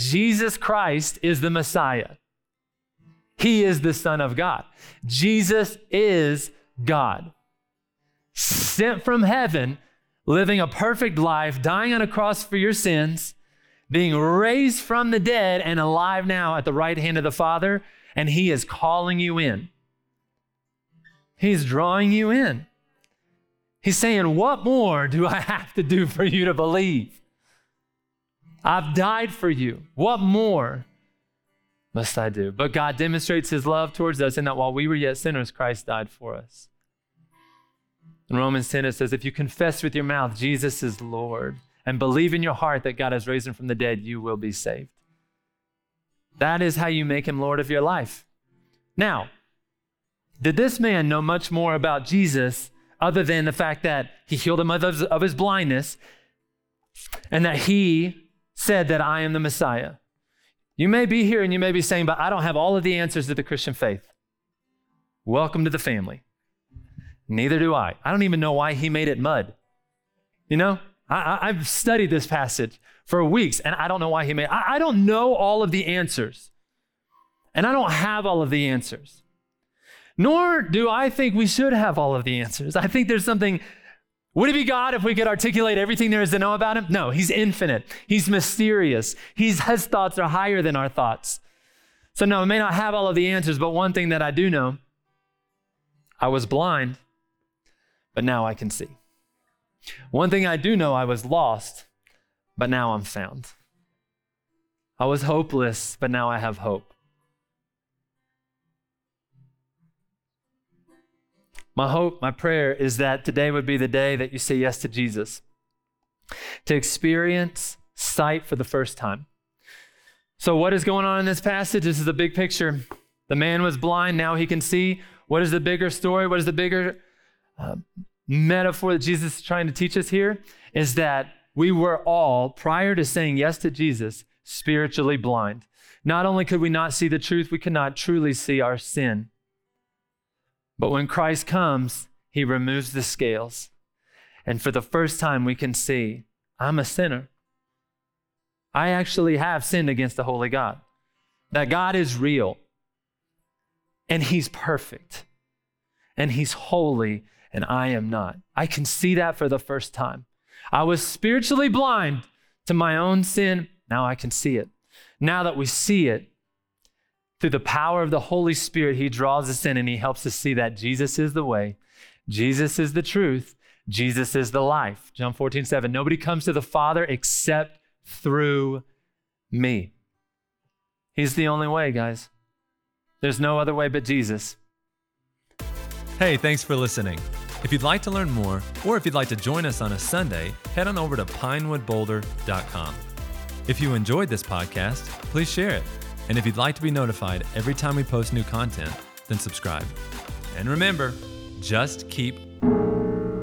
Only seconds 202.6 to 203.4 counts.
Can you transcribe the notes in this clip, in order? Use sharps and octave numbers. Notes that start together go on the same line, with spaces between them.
B1 A#2 F3 A3 G#4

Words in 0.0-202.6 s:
Jesus Christ is the Messiah. He is the Son of God. Jesus is God, sent from heaven, living a perfect life, dying on a cross for your sins, being raised from the dead, and alive now at the right hand of the Father. And He is calling you in. He's drawing you in. He's saying, What more do I have to do for you to believe? I've died for you. What more must I do? But God demonstrates his love towards us in that while we were yet sinners, Christ died for us. In Romans 10, it says, If you confess with your mouth Jesus is Lord and believe in your heart that God has raised him from the dead, you will be saved. That is how you make him Lord of your life. Now, did this man know much more about Jesus other than the fact that he healed him of his, of his blindness and that he said that I am the Messiah. You may be here and you may be saying, but I don't have all of the answers to the Christian faith. Welcome to the family. Neither do I. I don't even know why he made it mud. You know, I, have studied this passage for weeks and I don't know why he made I, I don't know all of the answers. And I don't have all of the answers. Nor do I think we should have all of the answers. I think there's something. Would it be God if we could articulate everything there is to know about him? No, he's infinite. He's mysterious. He's, his thoughts are higher than our thoughts. So, no, I may not have all of the answers, but one thing that I do know I was blind, but now I can see. One thing I do know I was lost, but now I'm found. I was hopeless, but now I have hope. My hope, my prayer is that today would be the day that you say yes to Jesus, to experience sight for the first time. So, what is going on in this passage? This is the big picture. The man was blind, now he can see. What is the bigger story? What is the bigger uh, metaphor that Jesus is trying to teach us here? Is that we were all, prior to saying yes to Jesus, spiritually blind. Not only could we not see the truth, we could not truly see our sin. But when Christ comes, he removes the scales. And for the first time, we can see I'm a sinner. I actually have sinned against the holy God. That God is real and he's perfect and he's holy and I am not. I can see that for the first time. I was spiritually blind to my own sin. Now I can see it. Now that we see it, through the power of the Holy Spirit, He draws us in and He helps us see that Jesus is the way, Jesus is the truth, Jesus is the life. John 14, 7. Nobody comes to the Father except through me. He's the only way, guys. There's no other way but Jesus. Hey, thanks for listening. If you'd like to learn more, or if you'd like to join us on a Sunday, head on over to pinewoodboulder.com. If you enjoyed this podcast, please share it and if you'd like to be notified every time we post new content, then subscribe. And remember, just keep